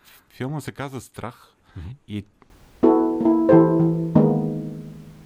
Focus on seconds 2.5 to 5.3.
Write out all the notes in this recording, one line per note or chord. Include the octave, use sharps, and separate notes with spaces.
B3 E4 F#4 A4
A#3 E4
E3 E4 G4 A4 C5
E3
D#3 G#3 A#3 B3 D#4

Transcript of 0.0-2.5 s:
Филма се казва Страх mm-hmm. и,